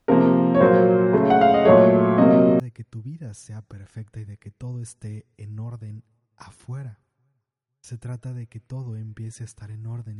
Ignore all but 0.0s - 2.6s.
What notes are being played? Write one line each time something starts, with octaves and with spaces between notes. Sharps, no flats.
C3 F3 A#3 A#4
C#5
A#2 F#3 A#3 C5
C#3 A3
F#5
F5
D#5
A#2 F#3 A3 C#5
C3 F#3 A#3 D#5